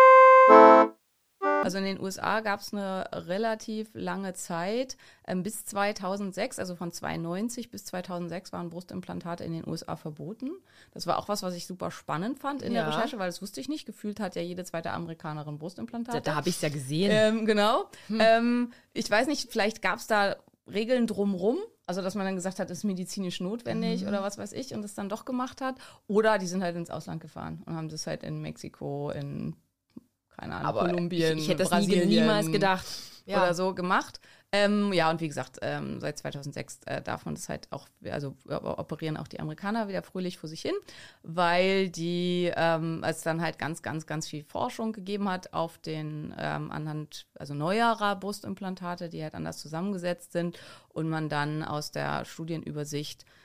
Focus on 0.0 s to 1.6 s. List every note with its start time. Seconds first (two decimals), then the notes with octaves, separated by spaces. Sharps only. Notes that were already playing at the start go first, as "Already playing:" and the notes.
Already playing: C5
0.49 A3 C4 E4 A4
1.42 D4 G4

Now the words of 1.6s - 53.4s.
Also in den USA gab's eine relativ lange Zeit ähm, bis 2006, also von 92 bis 2006 waren Brustimplantate in den USA verboten. Das war auch was, was ich super spannend fand in ja. der Recherche, weil das wusste ich nicht. Gefühlt hat ja jede zweite Amerikanerin Brustimplantate. Da, da habe ich's ja gesehen. Ähm, genau. Hm. Ähm, ich weiß nicht, vielleicht gab's da Regeln drumrum, also dass man dann gesagt hat, ist medizinisch notwendig mhm. oder was weiß ich und das dann doch gemacht hat. Oder die sind halt ins Ausland gefahren und haben das halt in Mexiko, in keine Ahnung, Aber Kolumbien, ich, ich hätte das Brasilien nie, niemals gedacht. Ja. oder so gemacht. Ähm, ja, und wie gesagt, ähm, seit 2006 äh, darf man das halt auch, also äh, operieren auch die Amerikaner wieder fröhlich vor sich hin, weil die, ähm, es dann halt ganz, ganz, ganz viel Forschung gegeben hat auf den ähm, anhand, also neuerer Brustimplantate, die halt anders zusammengesetzt sind und man dann aus der Studienübersicht